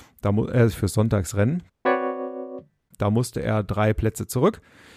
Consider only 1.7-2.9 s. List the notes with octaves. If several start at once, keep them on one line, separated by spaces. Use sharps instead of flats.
C4 F#4 B4 C#5 D5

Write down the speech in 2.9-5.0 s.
Da musste er drei Plätze zurück.